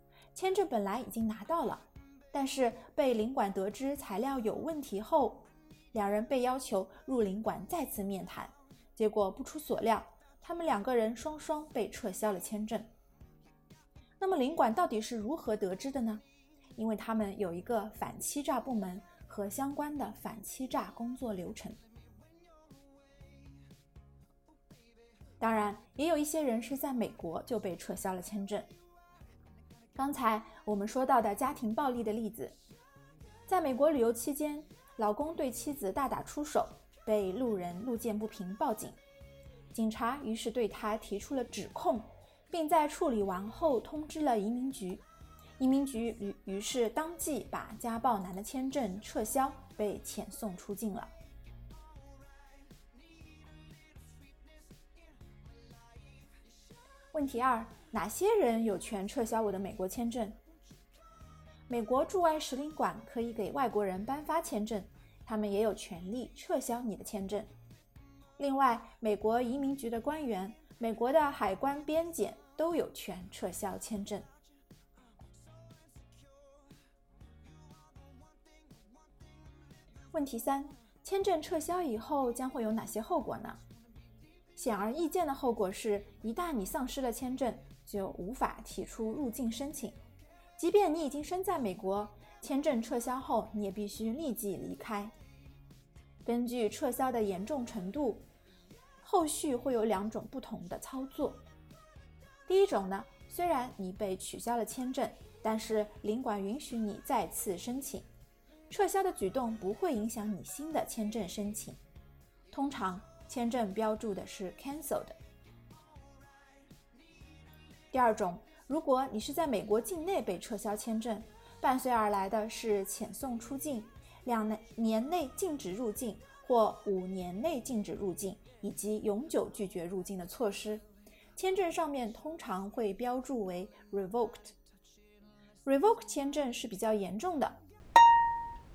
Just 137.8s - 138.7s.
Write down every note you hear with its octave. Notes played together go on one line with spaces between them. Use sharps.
A#5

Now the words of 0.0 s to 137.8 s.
签证本来已经拿到了，但是被领馆得知材料有问题后，两人被要求入领馆再次面谈，结果不出所料，他们两个人双双被撤销了签证。那么领馆到底是如何得知的呢？因为他们有一个反欺诈部门和相关的反欺诈工作流程。当然，也有一些人是在美国就被撤销了签证。刚才我们说到的家庭暴力的例子，在美国旅游期间，老公对妻子大打出手，被路人路见不平报警，警察于是对他提出了指控。并在处理完后通知了移民局，移民局于于是当即把家暴男的签证撤销，被遣送出境了。问题二：哪些人有权撤销我的美国签证？美国驻外使领馆可以给外国人颁发签证，他们也有权利撤销你的签证。另外，美国移民局的官员。美国的海关、边检都有权撤销签证。问题三：签证撤销以后将会有哪些后果呢？显而易见的后果是，一旦你丧失了签证，就无法提出入境申请。即便你已经身在美国，签证撤销后，你也必须立即离开。根据撤销的严重程度。后续会有两种不同的操作。第一种呢，虽然你被取消了签证，但是领馆允许你再次申请，撤销的举动不会影响你新的签证申请。通常 签证标注的是 cancelled。第二种，如果你是在美国境内被撤销签证，伴随而来的是遣送出境，两年内禁止入境。或五年内禁止入境，以及永久拒绝入境的措施，签证上面通常会标注为 revoked。revoke 签证是比较严重的，